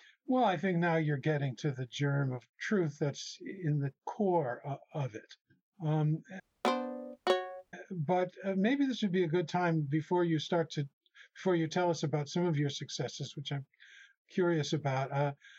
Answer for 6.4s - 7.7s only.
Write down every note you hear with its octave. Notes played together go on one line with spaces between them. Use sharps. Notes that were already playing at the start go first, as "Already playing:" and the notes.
B3 D4 C5
F#4 C#5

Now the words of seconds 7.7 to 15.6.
but uh, maybe this would be a good time before you start to, before you tell us about some of your successes, which I'm curious about, uh,